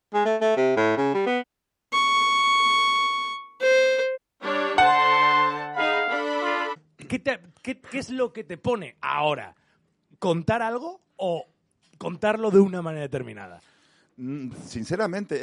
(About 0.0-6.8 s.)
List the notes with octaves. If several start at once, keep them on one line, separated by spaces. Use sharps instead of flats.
G#3
A3
A3
C3
A2
C#3
G3
B3
C#6
C5
G3 D4 C#5
D3 C5 F#5 A5 C6
D#4 G#4 F5 B5
D4 A4 B5
F4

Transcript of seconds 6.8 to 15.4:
¿qué, te- qué- qué es lo que te pone ahora? ¿Contar algo o contarlo de una manera determinada? Mm, Sinceramente,